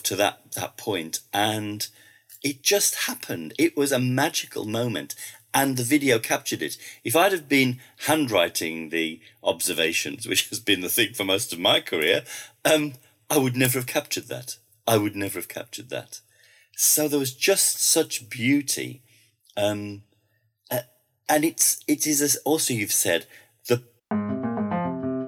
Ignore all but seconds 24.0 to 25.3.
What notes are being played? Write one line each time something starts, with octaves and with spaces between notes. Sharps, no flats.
G#2
C3
A#2
G#2
F3
C3
C3